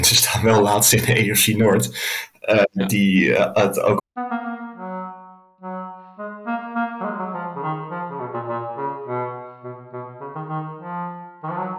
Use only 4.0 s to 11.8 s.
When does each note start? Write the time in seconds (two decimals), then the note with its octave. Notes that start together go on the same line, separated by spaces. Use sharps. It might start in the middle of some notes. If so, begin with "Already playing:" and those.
4.17 B3
4.31 A#3
4.45 A#3
4.74 F#3
5.61 F#3
6.18 G#3
6.47 A#3
6.75 A#3
7.01 F#3
7.05 G#3
7.19 F#3
7.34 F3
7.56 C#3
7.63 D#3
7.91 F3
8.10 C#3
8.20 B2
8.34 A#2
8.49 A#2
8.77 C#3
9.06 B2
9.64 B2
9.93 B2
10.21 C#3
10.35 D#3
10.50 D#3
10.79 F3
11.43 D#3
11.50 F3
11.58 F#3